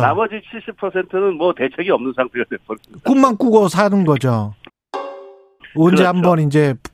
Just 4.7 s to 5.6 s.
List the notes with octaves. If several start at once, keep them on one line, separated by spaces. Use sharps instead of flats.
G4 C5 C#5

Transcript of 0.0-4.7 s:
나머지 70%는 뭐 대책이 없는 상태가 돼버립니다. 꿈만 꾸고 사는 거죠.